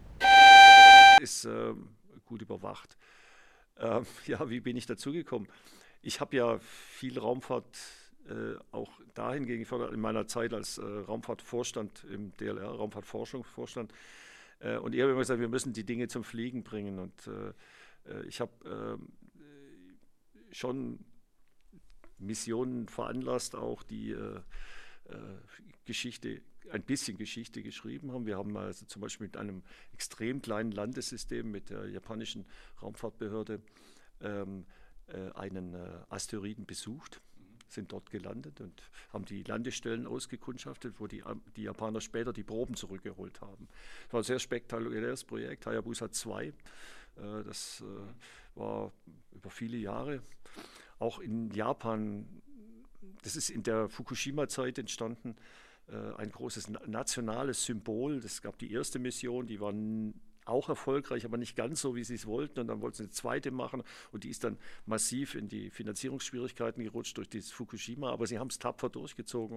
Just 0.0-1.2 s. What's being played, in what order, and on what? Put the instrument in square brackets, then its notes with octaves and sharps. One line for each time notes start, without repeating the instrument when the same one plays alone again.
[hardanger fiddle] G5